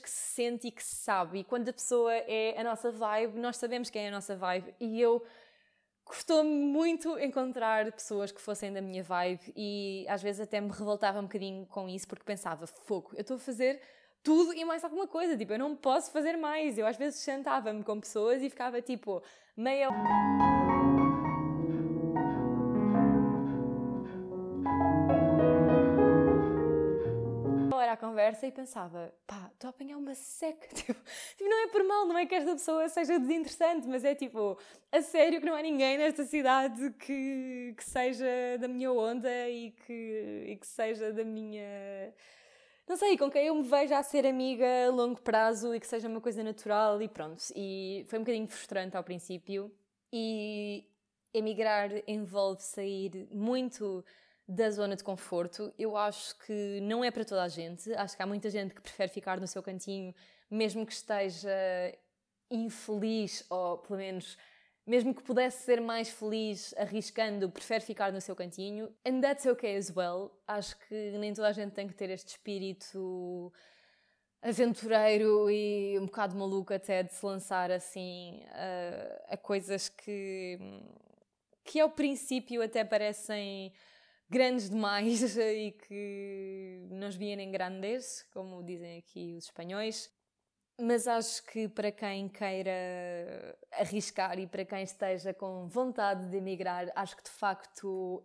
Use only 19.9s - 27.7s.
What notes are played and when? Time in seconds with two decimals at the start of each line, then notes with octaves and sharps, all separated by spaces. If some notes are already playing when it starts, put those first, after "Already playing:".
Already playing: G#3 F#5 A#5
20.00 G#3
20.05 A#5
20.10 G#5 B5
20.20 F#2
20.39 E1 G#5 B5
20.59 F#3
20.69 A#5 C#6
20.79 C#3
20.98 D#3 C#6
21.12 B5
21.18 D#3
21.24 A#5 C#6
21.37 D#3
21.57 E3
21.76 A#3
21.96 E3
22.16 C#2 F#5 A#5
22.35 B2
22.55 B2
22.75 G#3
22.94 C#2
23.14 C#2
23.34 C#2
23.53 B2
23.72 B2
23.92 F#3
24.12 F#3
24.31 F#3
24.51 F#2
24.66 G#5 B5
24.71 F#1
24.80 E5 G#5
24.90 D#3
25.09 E2 C#5 E5
25.29 D#3
25.39 B4 D#5
25.49 E2
25.68 F#2 B4 D#5
25.88 F#2
25.97 G#4 B4
26.08 D#3
26.27 D#2 G#4
26.47 D#2
26.57 A#4
26.66 D#2
26.85 F#3
27.05 A#2
27.25 A#3
27.44 C#3 G#4